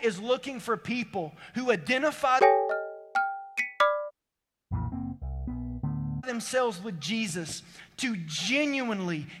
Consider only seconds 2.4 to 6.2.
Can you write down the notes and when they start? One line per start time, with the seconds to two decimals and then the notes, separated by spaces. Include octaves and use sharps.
2.41 G4 A4 C#5 G5 G#5 A#6
2.69 D#5 F6
3.15 G5 F6
3.58 B6 C#7 D#7
3.80 D5 B5 D6 F6 B6
4.71 B1 F2 A#2 E3
4.92 F#1 A#3 C4
5.22 C2
5.47 A#1 B3
5.83 D1 D3 A3 B3